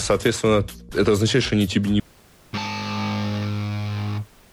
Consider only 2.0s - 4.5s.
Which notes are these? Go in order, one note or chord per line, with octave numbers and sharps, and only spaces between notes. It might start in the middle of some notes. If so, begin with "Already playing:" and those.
G#2 A5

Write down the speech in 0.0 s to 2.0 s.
соответственно, это означает, что они тебе не